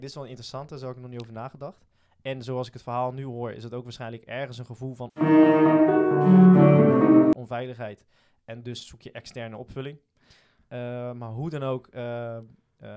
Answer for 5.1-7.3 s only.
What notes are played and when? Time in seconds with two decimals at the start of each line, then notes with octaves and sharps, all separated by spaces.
5.20 D#3 D#4
5.43 D#4
5.66 D#4
5.88 F#4
6.11 D3
6.21 F#3
6.33 F#4
6.55 A2 D3
6.79 A3
6.89 C3
7.01 D#4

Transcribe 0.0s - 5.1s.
Dit is wel interessant, daar heb ik nog niet over nagedacht. En zoals ik het verhaal nu hoor, is het ook waarschijnlijk ergens een gevoel van